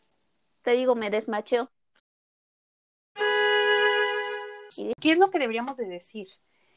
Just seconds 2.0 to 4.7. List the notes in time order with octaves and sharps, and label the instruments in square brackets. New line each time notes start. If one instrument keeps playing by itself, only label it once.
[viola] G#4 B4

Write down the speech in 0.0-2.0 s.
Te digo, me desmacheó.